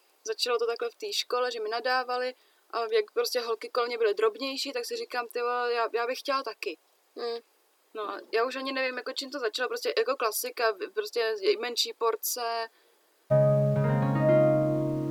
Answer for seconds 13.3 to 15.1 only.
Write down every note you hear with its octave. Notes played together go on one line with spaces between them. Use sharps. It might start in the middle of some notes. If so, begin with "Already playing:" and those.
Already playing: C#3 G#3
C#3
A#3 C4
C#4
D#4
F4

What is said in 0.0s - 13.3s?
Začalo to takhle v té škole, že mi nadávali a jak prostě holky kolem mě byly drobnější, tak si říkám, ty já, já bych chtěla taky. Hmm. No a já už ani nevím, jako čím to začalo, prostě jako klasika, prostě menší porce,